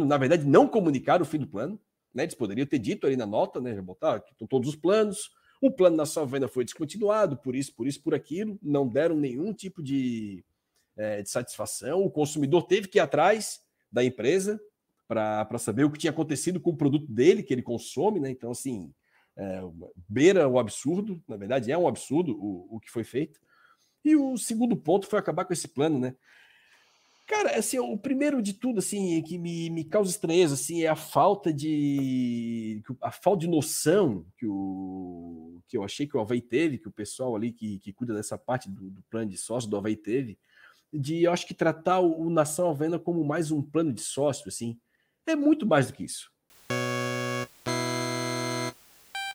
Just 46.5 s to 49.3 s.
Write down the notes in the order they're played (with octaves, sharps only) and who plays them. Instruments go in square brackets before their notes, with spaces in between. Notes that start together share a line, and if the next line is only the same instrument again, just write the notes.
[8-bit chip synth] B2 C#5
B2 E4 C7
G5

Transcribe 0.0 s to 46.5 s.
Na verdade, não comunicaram o fim do plano. Né? Eles poderiam ter dito ali na nota, né? Já botar aqui todos os planos. O plano nacional venda foi descontinuado, por isso, por isso, por aquilo. Não deram nenhum tipo de, é, de satisfação. O consumidor teve que ir atrás da empresa para saber o que tinha acontecido com o produto dele, que ele consome, né? Então, assim, é, beira o absurdo, na verdade, é um absurdo o, o que foi feito. E o segundo ponto foi acabar com esse plano, né? Cara, assim, o primeiro de tudo, assim, que me, me causa estranheza, assim, é a falta de a falta de noção que o que eu achei que o Havaí teve, que o pessoal ali que, que cuida dessa parte do, do plano de sócio do Havaí teve, de, eu acho que tratar o, o Nação Havaiana como mais um plano de sócio, assim, é muito mais do que isso.